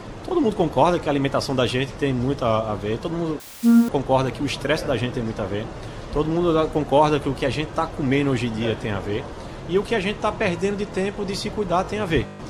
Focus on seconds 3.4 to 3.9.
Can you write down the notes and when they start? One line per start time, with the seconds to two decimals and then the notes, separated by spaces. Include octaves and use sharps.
3.63 A#3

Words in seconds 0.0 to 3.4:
Todo mundo concorda que a alimentação da gente tem muito a, a ver, todo mundo